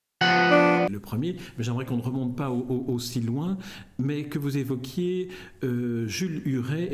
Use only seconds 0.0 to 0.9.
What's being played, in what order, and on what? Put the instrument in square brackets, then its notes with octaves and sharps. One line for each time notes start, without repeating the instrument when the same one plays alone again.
[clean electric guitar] F3 B3 F#5
[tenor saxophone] D4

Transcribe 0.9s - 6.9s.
le premier, mais j'aimerais qu'on ne remonte pas aussi loin, mais que vous évoquiez Jules Huret